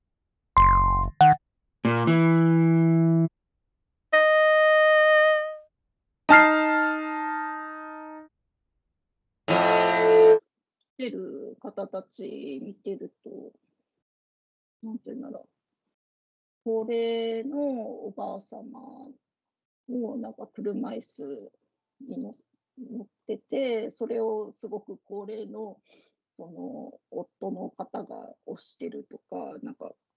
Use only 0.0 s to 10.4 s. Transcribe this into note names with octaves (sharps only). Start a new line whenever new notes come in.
F#1 C6
D#3 F#5
A#2
E3
D#5
D#4 A5 F6 C7
F2 A2